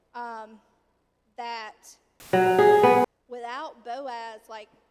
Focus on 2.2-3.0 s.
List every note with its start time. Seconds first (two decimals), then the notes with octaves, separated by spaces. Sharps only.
2.33 F#3
2.58 G#4
2.83 B3